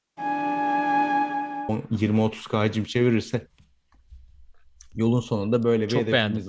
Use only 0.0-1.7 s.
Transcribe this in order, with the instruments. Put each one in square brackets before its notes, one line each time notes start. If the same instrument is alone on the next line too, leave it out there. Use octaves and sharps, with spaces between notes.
[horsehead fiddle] D4 G#5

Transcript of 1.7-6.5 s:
20-30 hacim çevirirse yolun sonunda böyle bir Çok hedefimiz beğendim.